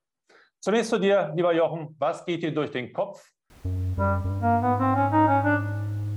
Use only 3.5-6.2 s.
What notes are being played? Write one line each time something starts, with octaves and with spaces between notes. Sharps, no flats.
F#2
F#2 G3
F#2
G2
A#3
G#2 B3
C4
C#4
D#4
C#4
D4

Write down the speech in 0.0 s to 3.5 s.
Zunächst zu dir, lieber Jochen. Was geht dir durch den Kopf,